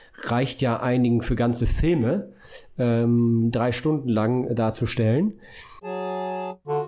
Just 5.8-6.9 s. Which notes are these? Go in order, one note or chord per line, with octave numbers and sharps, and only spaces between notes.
F#3 G#4 A5
D3 F4 F#4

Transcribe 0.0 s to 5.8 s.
reicht ja einigen für ganze Filme, ähm, drei Stunden lang darzustellen.